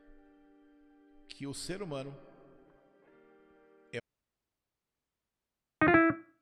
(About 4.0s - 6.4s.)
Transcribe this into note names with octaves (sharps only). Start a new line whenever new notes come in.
D#4
F4
E4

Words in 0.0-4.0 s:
que o ser humano é